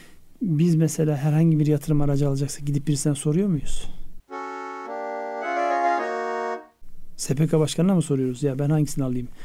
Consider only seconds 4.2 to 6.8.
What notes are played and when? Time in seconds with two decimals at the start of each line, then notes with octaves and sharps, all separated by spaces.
4.30 C#4 F#4 A4
4.85 A#3 D4 G4
5.41 C#4 F4 G#4 E5 F#5
5.55 D5 E5
5.70 C#5 D#5
5.84 D#5 F5
5.97 A#3 D#4 F#4 C#5 D#5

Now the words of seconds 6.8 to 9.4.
SPK başkanına mı soruyoruz ya ben hangisini alayım